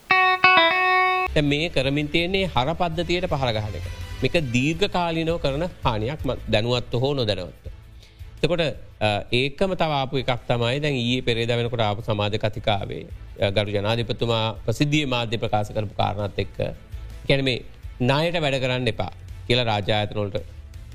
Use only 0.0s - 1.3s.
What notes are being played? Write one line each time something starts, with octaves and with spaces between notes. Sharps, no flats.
F#4
F#4
E4
F#4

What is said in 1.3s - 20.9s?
මේ කරමින් තියන්නේ හර පද්ධතියට පහරගහන එක. මේක දීර්ඝ කාලිනෝ කරන හානියක් දැනුවත්ව හෝ නොදැනවත්ත. තකොට ඒකම තවාපු එකක් තමයි දැන් ඒ පෙරේද වෙනකොට ආපු සමාජ කතිකාවේ ගරු ජනාධිපතුමා ප්‍රසිද්ධිය මාධ්‍ය ප්‍රකාශ කරපු කාරණත් එක්ක. කැන මේ නායට වැඩ කරන්න එපා. කියලා රාජායතනොලට